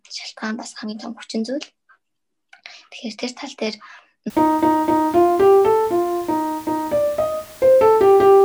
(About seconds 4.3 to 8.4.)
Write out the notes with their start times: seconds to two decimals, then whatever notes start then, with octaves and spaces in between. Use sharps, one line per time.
4.37 D#4
4.62 D#4
4.88 D#4
5.14 F4
5.39 G4
5.65 A4
5.90 F4
6.28 D#4
6.67 D#4
6.91 D5
7.18 D#5
7.62 C5
7.81 A4
8.01 G4
8.20 G4